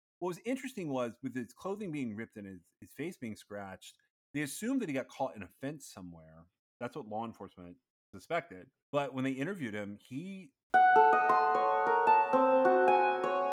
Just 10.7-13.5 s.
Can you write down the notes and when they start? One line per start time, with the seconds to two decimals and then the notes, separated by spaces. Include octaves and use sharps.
10.74 F#5
10.96 A4
11.13 D#5
11.29 C6
11.55 C#5
11.87 A#4
12.07 A5
12.33 C4
12.65 F#4
12.88 G#5
13.24 C#5